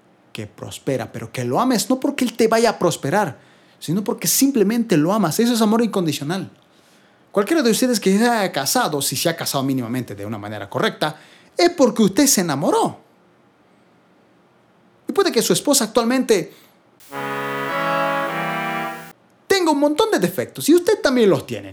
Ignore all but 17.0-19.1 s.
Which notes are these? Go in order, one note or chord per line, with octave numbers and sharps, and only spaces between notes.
C#3 G#3 B3
E3 G#3 C#4 C#5 E5
E3 G3 A#3